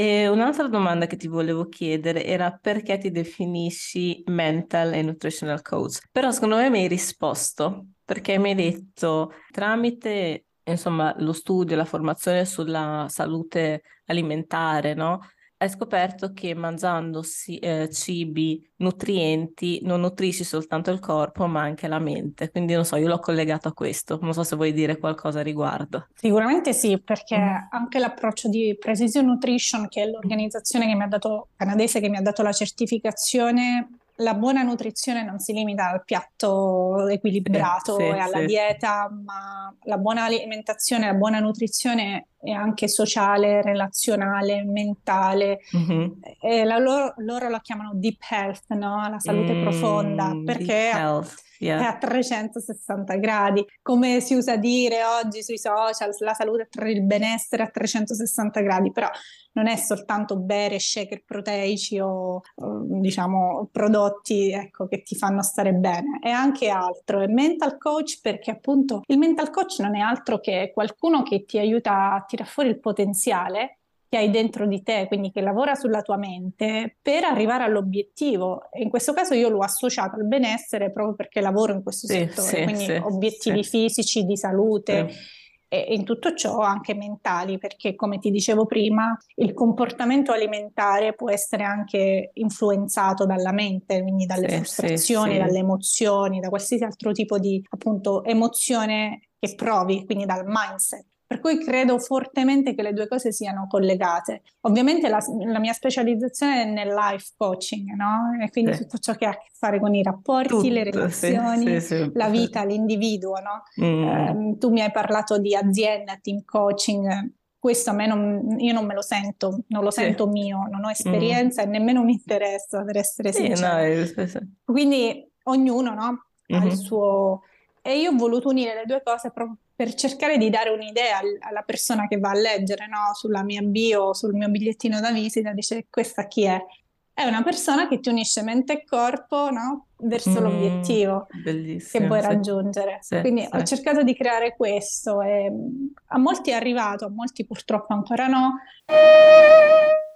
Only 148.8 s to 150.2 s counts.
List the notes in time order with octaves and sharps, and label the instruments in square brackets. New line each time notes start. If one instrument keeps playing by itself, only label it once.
[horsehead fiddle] D#5